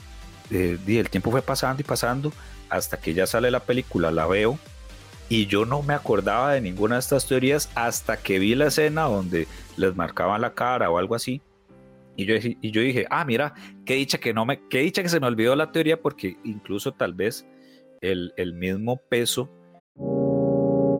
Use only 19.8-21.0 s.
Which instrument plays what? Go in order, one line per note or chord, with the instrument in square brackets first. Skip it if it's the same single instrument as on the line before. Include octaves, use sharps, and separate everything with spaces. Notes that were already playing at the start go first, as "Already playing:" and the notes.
[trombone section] E2 C#3 G3 A#3 C#4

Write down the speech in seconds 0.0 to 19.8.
eh, el tiempo fue pasando y pasando hasta que ya sale la película, la veo y yo no me acordaba de ninguna de estas teorías hasta que vi la escena donde les marcaban la cara o algo así. Y yo, y yo dije, ah, mira, qué dicha que no me, qué dicha que se me olvidó la teoría porque incluso tal vez el, el mismo peso